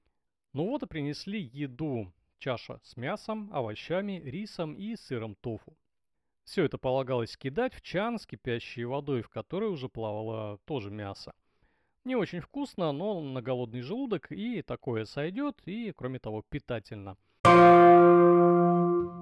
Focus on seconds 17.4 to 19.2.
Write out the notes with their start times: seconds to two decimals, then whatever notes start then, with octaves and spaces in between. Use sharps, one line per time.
17.45 F3 F4 C6 D6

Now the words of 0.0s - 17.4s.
Ну вот и принесли еду. Чаша с мясом, овощами, рисом и сыром тофу. Все это полагалось кидать в чан с кипящей водой, в которой уже плавало тоже мясо. Не очень вкусно, но на голодный желудок и такое сойдет, и, кроме того, питательно.